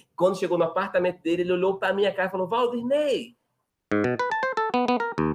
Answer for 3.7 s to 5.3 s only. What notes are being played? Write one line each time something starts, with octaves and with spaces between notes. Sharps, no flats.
G#2
B2
B4
A5
C5
A4
B3
B3
A#4
D#2